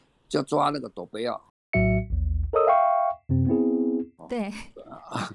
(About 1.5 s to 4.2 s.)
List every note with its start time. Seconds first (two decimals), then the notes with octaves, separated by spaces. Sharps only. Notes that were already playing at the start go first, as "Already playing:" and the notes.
1.73 A#1 A2 F#3 F#4 E5 C#7
2.10 A1 D#2
2.53 A4 A#4 C#5 D#5 D#6 E6
2.67 E5 F5 G5 C#6
3.29 F#2 C3 C4
3.47 B3 C4 E4 G#4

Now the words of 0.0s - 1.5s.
叫抓那个斗贝啊。